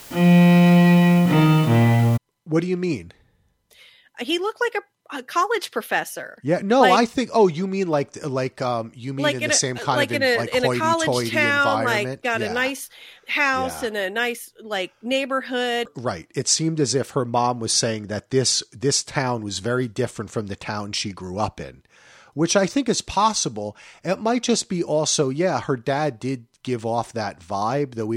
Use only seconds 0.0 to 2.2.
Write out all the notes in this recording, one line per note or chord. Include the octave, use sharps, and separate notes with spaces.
F3
D#3
A#2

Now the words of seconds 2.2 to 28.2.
what do you mean? He looked like a, a college professor. Yeah, no, Like- I think. Oh, you mean like like um, you mean in, the a, same kind like of in a, like in a college town, environment? like got Yeah. a nice house Yeah. and a nice like neighborhood. Right. It seemed as if her mom was saying that this this town was very different from the town she grew up in, which I think is possible. It might just be also, yeah, her dad did give off that vibe, though we